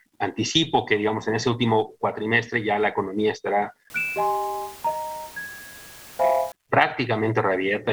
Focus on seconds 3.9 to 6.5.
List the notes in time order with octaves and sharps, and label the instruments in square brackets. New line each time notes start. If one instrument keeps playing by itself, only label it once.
[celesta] F#6 D7 E7
G4 D#5 G#5 C6
D#5 A#5
G#6
C5 E5 F5 G#5 B5